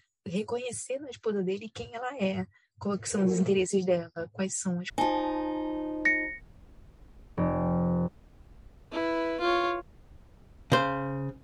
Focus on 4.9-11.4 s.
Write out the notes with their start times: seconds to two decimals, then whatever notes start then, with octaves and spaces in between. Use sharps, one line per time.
4.98 F3 D#4 G#5 A5
6.05 A#6 C#7
7.37 F1
8.92 E4 B4
9.40 F4 C#5
10.72 C#3 C5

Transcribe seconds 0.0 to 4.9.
reconhecendo a esposa dele quem ela é, quais são os interesses dela, quais são as